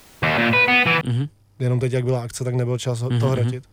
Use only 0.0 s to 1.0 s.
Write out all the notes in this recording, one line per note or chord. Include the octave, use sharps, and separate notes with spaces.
D#2
A#2
B4
B3
E3